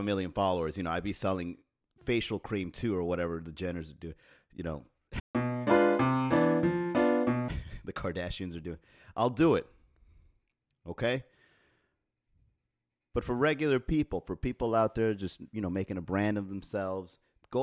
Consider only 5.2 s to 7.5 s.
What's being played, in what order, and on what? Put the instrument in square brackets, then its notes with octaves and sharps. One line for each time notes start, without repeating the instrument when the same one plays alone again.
[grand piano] B2
G#3 D4 F4 B4
C3
E3 B3 D4
F3
B3 D4 F4
B2